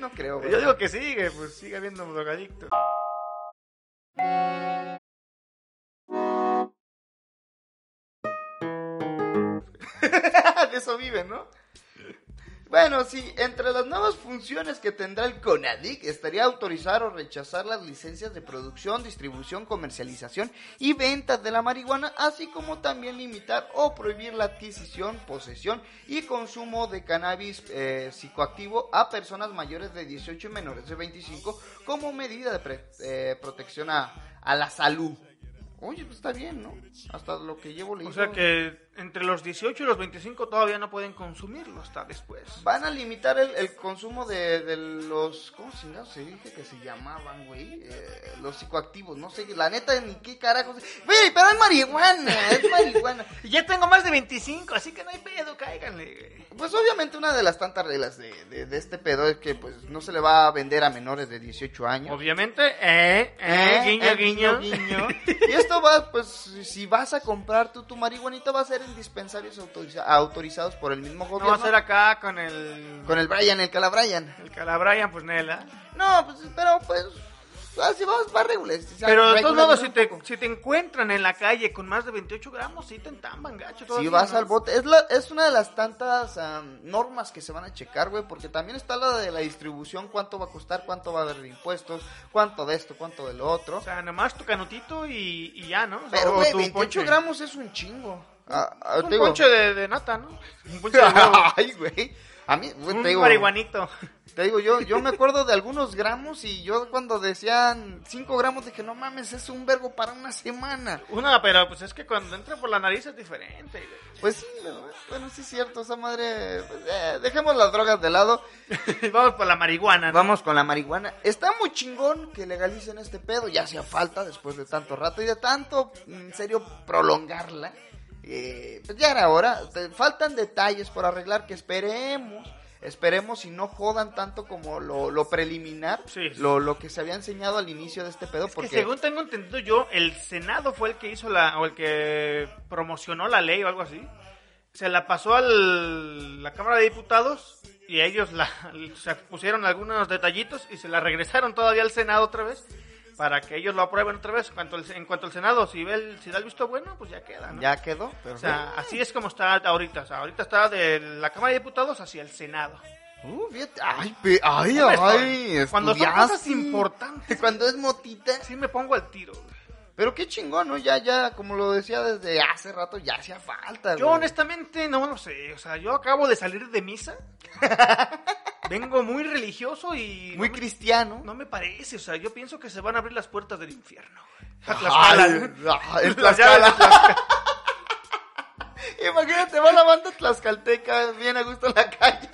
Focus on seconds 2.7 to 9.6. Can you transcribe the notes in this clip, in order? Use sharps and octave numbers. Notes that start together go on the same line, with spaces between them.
D#5 F5 G5 G#5 C6 D#6
F3 C#4 F#4 F#5
G#3 B3 D#4 F#4
D#5
E3
D#3
G#4
G#2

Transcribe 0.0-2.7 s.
No creo, güey. Yo digo que sigue, pues sigue habiendo drogadictos.